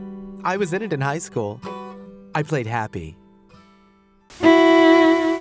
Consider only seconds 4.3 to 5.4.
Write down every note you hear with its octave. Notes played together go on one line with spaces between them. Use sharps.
E4 F#4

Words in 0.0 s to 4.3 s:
I was in it in high school. I played Happy.